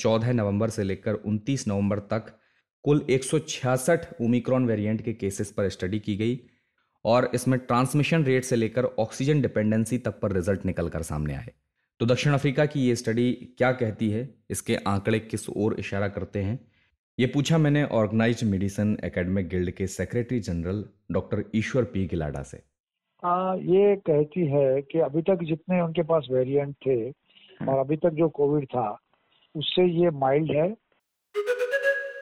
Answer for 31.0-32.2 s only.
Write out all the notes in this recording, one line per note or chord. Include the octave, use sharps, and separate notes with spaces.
G#4
B4
B4
C#5
C#5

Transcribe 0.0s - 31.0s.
14 नवंबर से लेकर 29 नवंबर तक कुल एक सौ छियासठ ओमिक्रॉन वेरिएंट के केसेस पर स्टडी की गई और इसमें ट्रांसमिशन रेट से लेकर ऑक्सीजन डिपेंडेंसी तक पर रिज़ल्ट निकल कर सामने आए। तो दक्षिण अफ्रीका की ये स्टडी क्या कहती है? इसके आंकड़े किस ओर इशारा करते हैं? ये पूछा मैंने ऑर्गेनाइज मेडिसिन एकेडमिक गिल्ड के secretary general doctor Ishwar P Gilada से। आ, ये कहती है कि अभी तक जितने उनके पास वेरिएंट थे और अभी तक जो कोविड था उससे ये माइल्ड है।